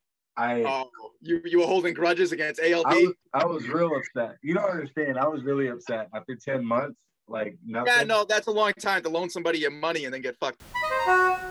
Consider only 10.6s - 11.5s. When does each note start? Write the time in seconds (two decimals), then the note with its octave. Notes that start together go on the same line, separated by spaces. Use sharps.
10.75 B5
10.83 D#5
10.91 C5
10.99 A#5
11.07 F#4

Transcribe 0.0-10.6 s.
I Oh, you you were holding grudges against ALD. I was, I was real upset. You don't understand. I was really upset after 10 months. Like nothing. yeah, no, that's a long time to loan somebody your money and then get fucked